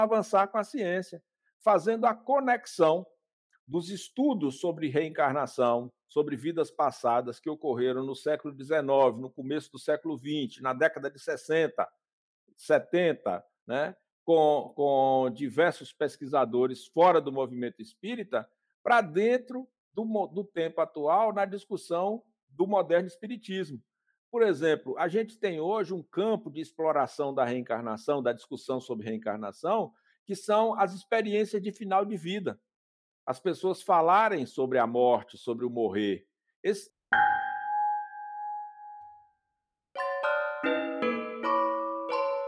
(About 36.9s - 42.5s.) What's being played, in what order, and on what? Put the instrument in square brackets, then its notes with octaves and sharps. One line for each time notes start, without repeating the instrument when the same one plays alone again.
[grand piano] G5 G#5 G6
[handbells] C#5 F#5 C6 A6
D5 A5 C6 D#6 F6 F#6
C#4 D#4 E4 B4 D#5
A#3 A4 B4 D7
E4 C#5 B5 C#6 D6
B4 C#5 A5 C6